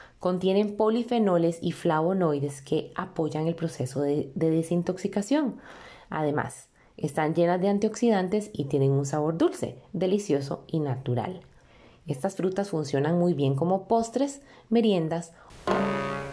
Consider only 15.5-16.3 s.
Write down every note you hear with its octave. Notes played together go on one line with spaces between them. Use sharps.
C#3 F3 G3 A3